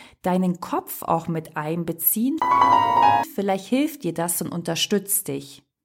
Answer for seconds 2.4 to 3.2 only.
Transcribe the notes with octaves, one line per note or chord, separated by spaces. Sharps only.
B5
C#6
B5
A#5
A#5
G#5